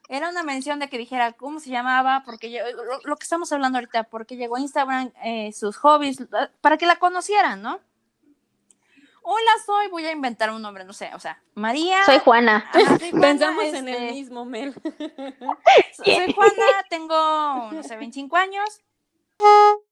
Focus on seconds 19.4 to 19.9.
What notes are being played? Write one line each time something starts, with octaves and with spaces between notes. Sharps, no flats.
G#4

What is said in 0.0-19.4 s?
Era una mención de que dijera cómo se llamaba, porque yo- lo, lo que estamos hablando ahorita, porque llegó a Instagram, eh, sus hobbies, para que la conocieran, ¿no? Hola, soy, voy a inventar un nombre, no sé, o sea, María. Soy Juana. Ajá, soy Juana, Pensamos en este, el mismo, Mel. Soy Juana, tengo, no sé, 25 años,